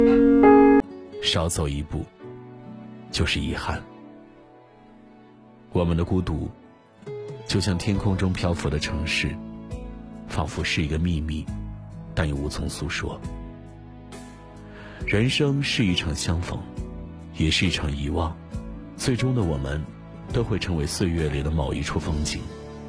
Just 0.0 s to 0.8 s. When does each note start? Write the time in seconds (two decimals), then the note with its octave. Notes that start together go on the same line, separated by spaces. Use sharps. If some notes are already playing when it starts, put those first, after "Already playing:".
Already playing: A#3 C#4 A#4
0.18 C#4
0.43 C#4 G#4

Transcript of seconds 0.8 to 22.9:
少走一步就是遗憾。我们的孤独，就像天空中漂浮的城市，仿佛是一个秘密，但又无从诉说。人生是一场相逢，也是一场遗忘。最终的我们，都会成为岁月里的某一处风景。